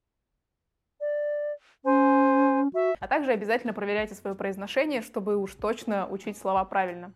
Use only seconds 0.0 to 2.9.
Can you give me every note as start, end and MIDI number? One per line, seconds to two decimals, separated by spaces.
1.01 1.52 74
1.85 2.68 61
1.85 2.59 72
1.85 2.59 80
2.73 2.90 66
2.73 2.92 76